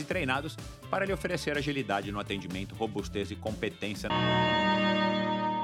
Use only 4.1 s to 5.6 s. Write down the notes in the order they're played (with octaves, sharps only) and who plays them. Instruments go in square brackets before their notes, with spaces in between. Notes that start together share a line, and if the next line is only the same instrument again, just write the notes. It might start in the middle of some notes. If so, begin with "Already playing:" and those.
Already playing: [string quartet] E2 B2 F#3 A3 D#4
A#2 G3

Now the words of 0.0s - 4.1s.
treinados para lhe oferecer agilidade no atendimento, robustez e competência